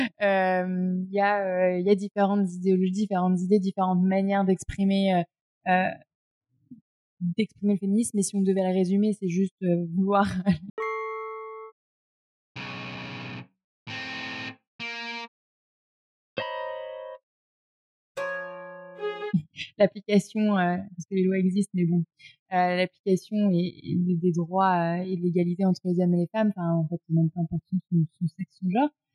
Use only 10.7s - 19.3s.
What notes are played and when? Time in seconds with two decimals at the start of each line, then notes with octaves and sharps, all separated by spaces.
10.78 A4 C#6 C7
12.56 B1 C#3
13.88 A2 C4
14.80 A#3
16.38 C5 C#5 D#5 A#5 B5
18.17 F3 A#4 C#5
18.99 G#4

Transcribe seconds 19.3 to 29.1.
l'application, euh, parce que les lois existent, mais bon, euh, l'application et, des droits et de l'égalité entre les hommes et les femmes, enfin, en fait, même pas important son, son sexe, son genre,